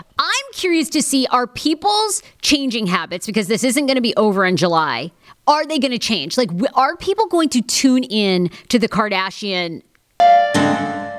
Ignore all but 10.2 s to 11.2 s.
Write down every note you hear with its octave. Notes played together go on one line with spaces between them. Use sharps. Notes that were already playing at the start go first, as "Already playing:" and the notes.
Already playing: D5 F5
D3 G#3 C4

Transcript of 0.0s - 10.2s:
I'm curious to see are people's changing habits because this isn't going to be over in July. Are they going to change? Like, are people going to tune in to the Kardashian,